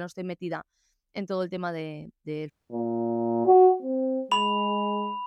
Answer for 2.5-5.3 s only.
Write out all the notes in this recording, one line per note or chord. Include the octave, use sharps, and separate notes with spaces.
A#2
F#4
C4
G#3 B5 F7